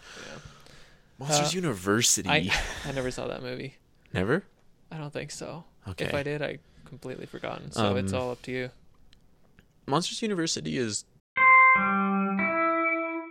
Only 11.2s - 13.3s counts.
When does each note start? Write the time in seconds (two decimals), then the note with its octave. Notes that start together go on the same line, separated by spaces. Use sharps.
11.37 C5
11.76 G3
12.39 E4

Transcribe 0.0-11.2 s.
Yeah. Monsters Uh, University. I I never saw that movie. Never? I don't think so. Okay. If I did, I completely forgotten. So it's Um, all up to you. Monsters University is